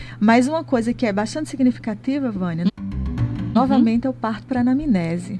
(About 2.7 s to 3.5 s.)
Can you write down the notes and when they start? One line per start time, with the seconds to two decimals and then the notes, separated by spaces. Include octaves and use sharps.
2.77 G2
2.92 C2
3.06 E2
3.18 A#2 D4
3.35 F3 A3